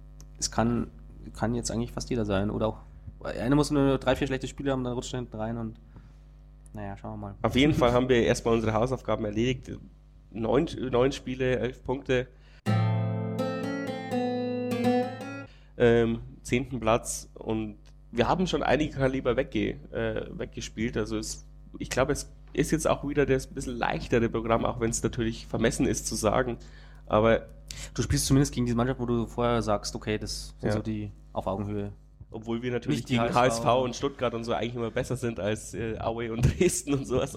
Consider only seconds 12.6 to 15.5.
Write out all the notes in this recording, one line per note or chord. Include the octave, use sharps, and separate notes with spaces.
A2 F3 A3 C4
C4
C#4
C4
B3
A#3
B3
C4
C#4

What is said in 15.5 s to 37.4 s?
ähm, zehnten Platz und wir haben schon einige Kaliber wegge, äh, weggespielt. Also es, ich glaube, es ist jetzt auch wieder das bisschen leichtere Programm, auch wenn es natürlich vermessen ist zu sagen. Aber du spielst zumindest gegen diese Mannschaft, wo du vorher sagst, okay, das sind ja. so die auf Augenhöhe. Obwohl wir natürlich Nicht gegen HSV. HSV. und Stuttgart und so eigentlich immer besser sind als äh, Aue und Dresden und sowas,